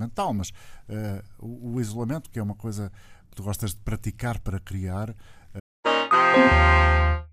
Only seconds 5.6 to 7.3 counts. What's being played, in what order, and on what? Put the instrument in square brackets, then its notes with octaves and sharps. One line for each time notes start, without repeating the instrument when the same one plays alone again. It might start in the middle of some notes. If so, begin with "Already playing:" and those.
[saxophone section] A#2 C#4 D#4
[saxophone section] C3 F3 [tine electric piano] D#6
[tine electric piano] B3 C4 C5
D#2